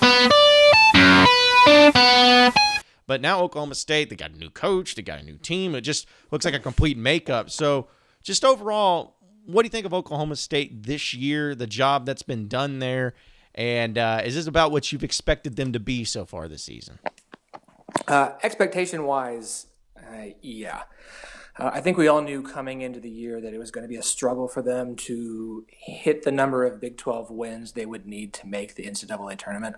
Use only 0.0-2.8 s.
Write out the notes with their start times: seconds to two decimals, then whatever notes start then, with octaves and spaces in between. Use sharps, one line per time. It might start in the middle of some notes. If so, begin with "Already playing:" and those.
0.03 B3
0.31 D5
0.74 A5
0.95 F#2
1.25 B4
1.67 D4
1.96 B3
2.57 G#5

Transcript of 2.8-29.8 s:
But now Oklahoma State, they got a new coach, they got a new team. It just looks like a complete makeup. So, just overall, what do you think of Oklahoma State this year? The job that's been done there, and uh, is this about what you've expected them to be so far this season? Uh, expectation wise, uh, yeah. Uh, I think we all knew coming into the year that it was going to be a struggle for them to hit the number of Big 12 wins they would need to make the NCAA tournament.